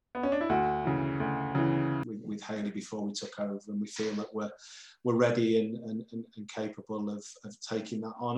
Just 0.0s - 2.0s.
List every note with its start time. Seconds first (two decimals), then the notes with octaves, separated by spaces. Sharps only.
0.15 B3
0.23 C#4
0.32 D4
0.41 E4
0.49 D2 F#4
0.85 C#3 E3
1.20 D2
1.55 C#3 E3